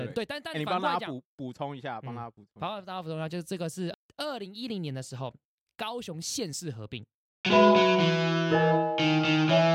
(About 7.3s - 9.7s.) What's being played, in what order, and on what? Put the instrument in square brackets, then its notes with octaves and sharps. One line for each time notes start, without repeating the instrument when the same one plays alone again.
[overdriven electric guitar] F#3
[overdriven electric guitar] G#3 [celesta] F#4 B4 E5 B5
[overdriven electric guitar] F#3
E3
[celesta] E4 A#4 D#5 G#5
[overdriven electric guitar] D#3
D#3
[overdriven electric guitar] E3 [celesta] C#5 E5 G#5